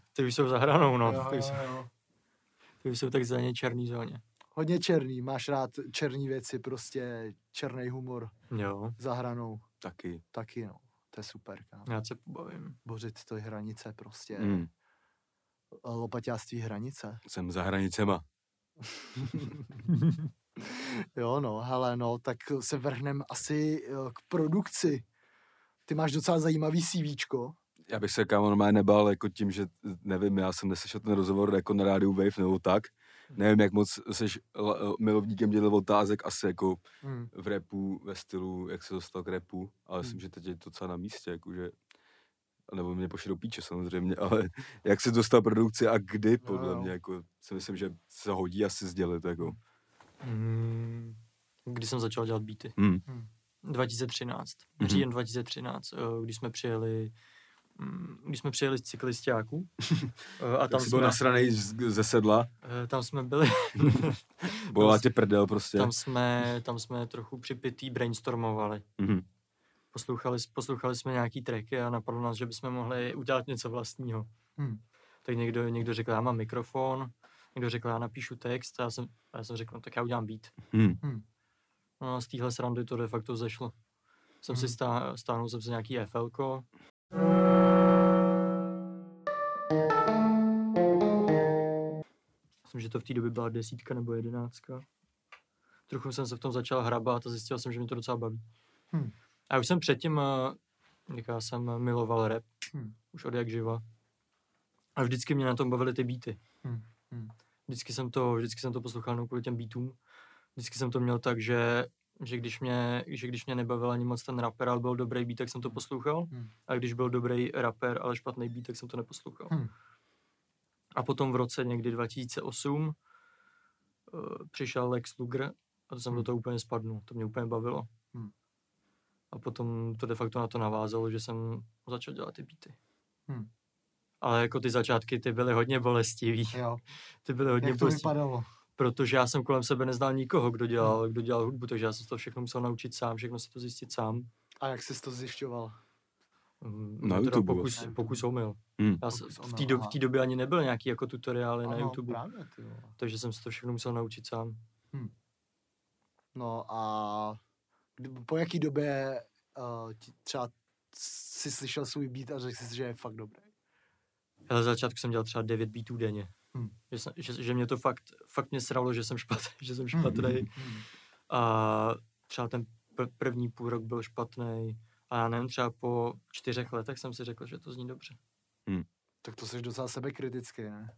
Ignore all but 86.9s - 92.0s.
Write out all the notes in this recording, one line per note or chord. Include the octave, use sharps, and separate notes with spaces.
E3 F#3
D5
D#3
A4
A3
F3
G#3
D#3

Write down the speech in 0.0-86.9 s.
ty už jsou za hranou, no. Jo, Ty už, jo, ty už jsou tak zeleně černý zóně. Hodně černý, máš rád černý věci, prostě černý humor Jo, za hranou. Taky. Taky, no. To je super, kámo. já se pobavím. Bořit to je hranice prostě. Mm. Lopaťáctví hranice. Jsem za hranicema. Jo, no, hele, no, tak se vrhnem asi eh, k produkci. Ty máš docela zajímavý CVčko. Já bych se kámo normálně nebál jako tím, že nevím, já jsem neslyšel ten rozhovor jako na rádiu Wave nebo tak. Nevím, jak moc jsi milovníkem dělal otázek, asi jako Hmm. v repu, ve stylu, jak se dostal k repu, ale myslím, že teď je to docela na místě, jakože, nebo mě pošli do píče samozřejmě, ale jak se dostal produkci a kdy, podle jo. mě, jako si myslím, že se hodí asi sdělit, jako. Mm, kdy jsem začal dělat beaty? Hmm. 2013. Mhm. Říjen 2013, eh, když jsme přijeli mm, když jsme přijeli z cyklistiáků eh, a Tam jsi byl jsme, nasranej ze sedla, eh, tam jsme byli, bola tě prdel prostě. tam jsme, tam jsme trochu připitý brainstormovali. Mhm. Poslouchali, poslouchali jsme nějaký tracky a napadlo nás, že bychom mohli udělat něco vlastního. Hm. Tak někdo, někdo řekl, já mám mikrofon, někdo řekl, já napíšu text a já jsem, a já jsem řekl, no, tak já udělám beat. Mhm. No a z téhle srandy to de facto zešlo. Jsem si Mhm. stá, stáhnul jsem si nějaký FL,